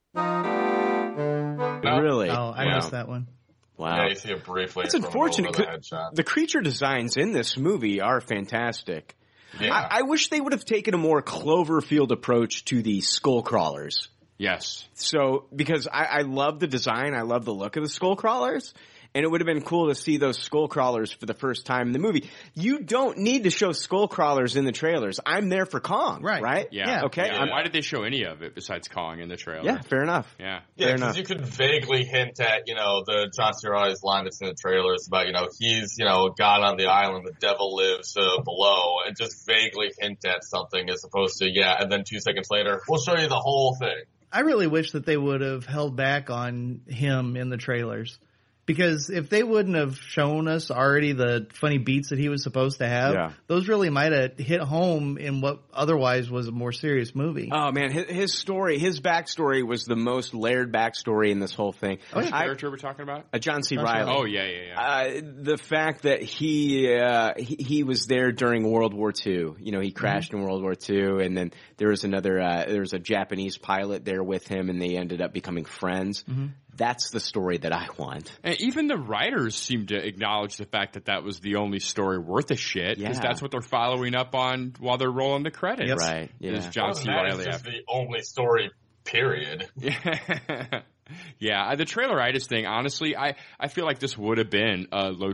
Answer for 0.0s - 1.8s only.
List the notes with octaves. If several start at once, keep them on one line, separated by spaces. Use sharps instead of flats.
F3 D#4
G3 A3 B3 D4 F4 G4
D3
D3 B3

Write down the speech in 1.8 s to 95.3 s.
Really? Oh, I Yeah. missed that one. Wow. Yeah, you see it briefly. It's unfortunate. over the 'cause headshot. The creature designs in this movie are fantastic. Yeah. I, I wish they would have taken a more Cloverfield approach to the skull crawlers. Yes. So, because I, I love the design, I love the look of the skull crawlers, and it would have been cool to see those skull crawlers for the first time in the movie. You don't need to show skull crawlers in the trailers. I'm there for Kong, right? Right? Yeah. Okay. Yeah. Why did they show any of it besides Kong in the trailer? yeah. Fair enough. Yeah. Yeah, because you could vaguely hint at, you know, the John C. Reilly's line that's in the trailers about, you know, he's, you know, God on the island, the devil lives uh, below, and just vaguely hint at something as opposed to, yeah, and then two seconds later, we'll show you the whole thing. I really wish that they would have held back on him in the trailers. Because if they wouldn't have shown us already the funny beats that he was supposed to have, Yeah. those really might have hit home in what otherwise was a more serious movie. Oh man, his, his story, his backstory was the most layered backstory in this whole thing. Which I- character we're talking about? uh, John C. John Reilly. Oh, yeah, yeah, yeah. Uh, the fact that he, uh, he he was there during World War II. You know, he crashed in World War II, and then there was another. Uh, there was a Japanese pilot there with him, and they ended up becoming friends. Mhm. That's the story that I want. And even the writers seem to acknowledge the fact that that was the only story worth a shit because Yeah. that's what they're following up on while they're rolling the credits. Right, Is. John Well, C. that is Reilly. just the only story, period. Yeah. yeah, the traileritis thing, honestly, I, I feel like this would have been a low